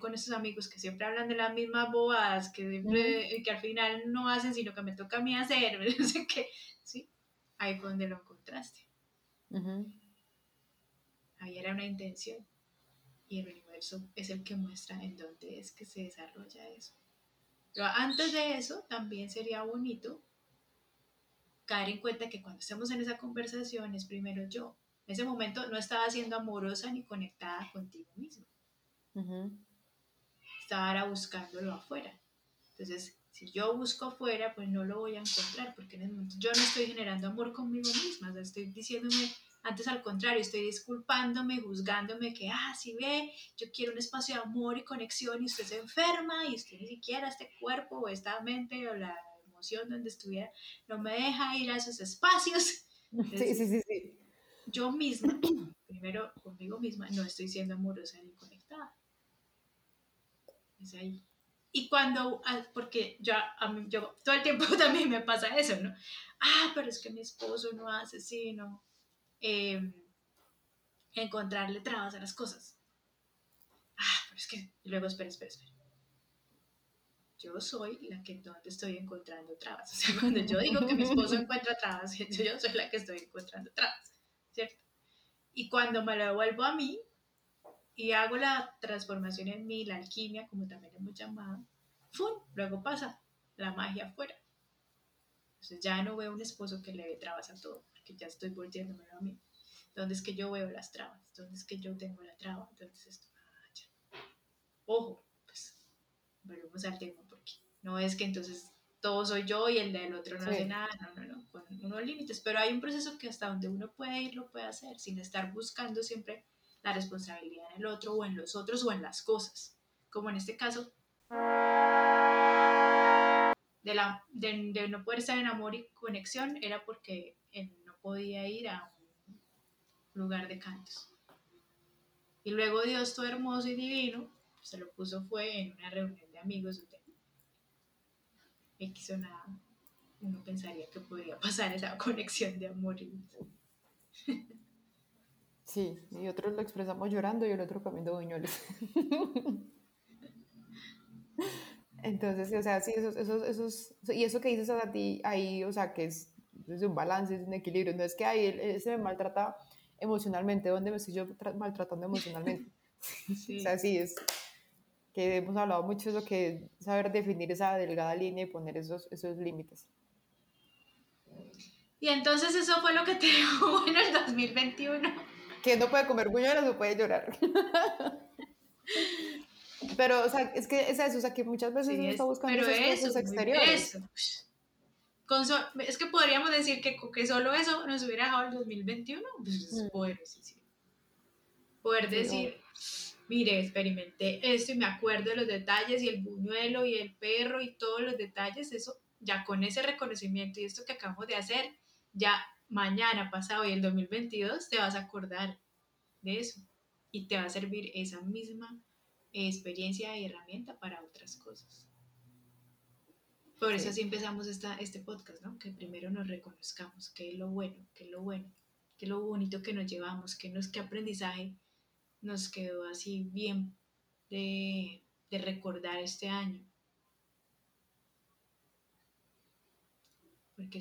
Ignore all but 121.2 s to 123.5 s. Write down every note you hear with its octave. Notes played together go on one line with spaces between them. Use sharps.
A#3 C#4 E4
G#5
A#5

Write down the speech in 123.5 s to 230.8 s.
de, la, de, de no poder estar en amor y conexión era porque él no podía ir a un lugar de cantos. Y luego Dios, todo hermoso y divino, se lo puso fue en una reunión de amigos donde X o nada, uno pensaría que podría pasar esa conexión de amor. y- Sí, y otros lo expresamos llorando y el otro comiendo buñuelos. Entonces, o sea, sí, esos, esos, esos, y eso que dices a ti ahí, o sea, que es, es un balance, es un equilibrio, no es que ahí él, se me maltrata emocionalmente, ¿dónde me estoy yo tra- maltratando emocionalmente? Sí. O sea, sí, es que hemos hablado mucho de eso, que saber definir esa delgada línea y poner esos, esos límites. Y entonces eso fue lo que te dejó en el 2021. que no puede comer buñuelos o puede llorar. Pero, o sea, es que es eso, o sea, que muchas veces Sí, uno es- está buscando pero esos eso, exteriores. eso. Con so- es que podríamos decir que, que solo eso nos hubiera dejado el 2021. Pues es Mm. poder, sí, sí. Poder decir, mire, experimenté esto y me acuerdo de los detalles y el buñuelo y el perro y todos los detalles, eso ya con ese reconocimiento y esto que acabamos de hacer, ya mañana, pasado y el 2022 te vas a acordar de eso y te va a servir esa misma experiencia y herramienta para otras cosas. Por eso Sí. así empezamos esta, este podcast, ¿no? Que primero nos reconozcamos, qué es lo bueno, qué es lo bueno, qué es lo bonito que nos llevamos, qué, nos, qué aprendizaje nos quedó así bien de, de recordar este año. Porque